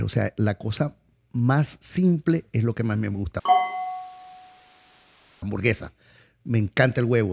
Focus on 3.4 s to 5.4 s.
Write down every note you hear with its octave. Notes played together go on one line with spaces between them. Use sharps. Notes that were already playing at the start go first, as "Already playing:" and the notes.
F#5 C#6